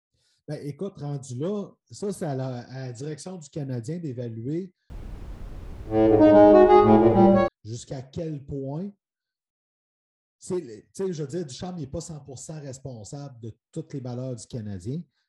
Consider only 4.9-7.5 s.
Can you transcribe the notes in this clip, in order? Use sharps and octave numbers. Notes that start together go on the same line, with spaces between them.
A2
G#2
D#4
G#3
F#4
G#4
A2
A#2
G3
C#5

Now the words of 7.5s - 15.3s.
jusqu'à quel point. Je veux dire, Duchamp n'est pas 100% responsable de toutes les malheurs du Canadien.